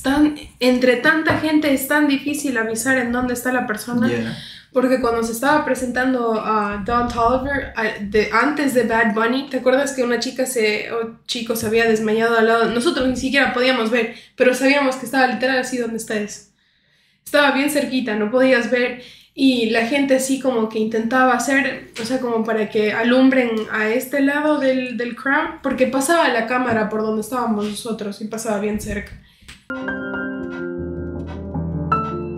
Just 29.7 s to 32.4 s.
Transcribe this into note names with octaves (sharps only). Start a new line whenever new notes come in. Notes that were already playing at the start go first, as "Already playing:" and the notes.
Already playing: C4 F6
G3
G6
G3
F6
C4
F3
F3
E1
E1
E2
G3
E2
D3
A3 E6
F3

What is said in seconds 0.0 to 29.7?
tan, entre tanta gente es tan difícil avisar en dónde está la persona. Yeah. Porque cuando se estaba presentando a Don Tolliver, a- de, antes de Bad Bunny, ¿te acuerdas que una chica se, o chico se había desmayado al lado? Nosotros ni siquiera podíamos ver, pero sabíamos que estaba literal así donde estés. Estaba bien cerquita, no podías ver. Y la gente así como que intentaba hacer, o sea, como para que alumbren a este lado del, del crowd, porque pasaba la cámara por donde estábamos nosotros y pasaba bien cerca.